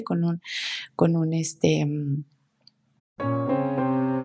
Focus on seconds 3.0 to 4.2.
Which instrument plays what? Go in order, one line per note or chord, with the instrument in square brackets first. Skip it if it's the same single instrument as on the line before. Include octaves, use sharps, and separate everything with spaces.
[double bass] A#2 [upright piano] C#4 C#5
[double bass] C#3 [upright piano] C4 C5
[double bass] C3 [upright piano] C4 C5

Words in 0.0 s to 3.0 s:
con un, con un, este, mm,